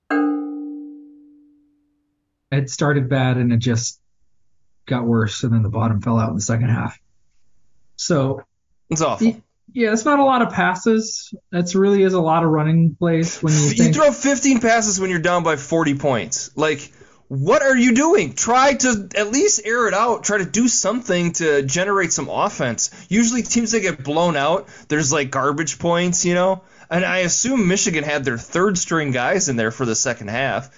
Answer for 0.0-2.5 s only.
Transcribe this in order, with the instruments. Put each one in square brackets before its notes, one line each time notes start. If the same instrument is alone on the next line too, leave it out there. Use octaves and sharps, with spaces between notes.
[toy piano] D4 A4 A#4 C5 F#5 G5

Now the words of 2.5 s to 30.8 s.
It started bad and it just got worse, and then the bottom fell out in the second half. So It's awful. yeah, it's not a lot of passes. It's really is a lot of running plays when you You throw 15 passes when you're down by 40 points. Like, what are you doing? Try to at least air it out. Try to do something to generate some offense. Usually, teams that get blown out, there's like garbage points, you know? And I assume Michigan had their third string guys in there for the second half,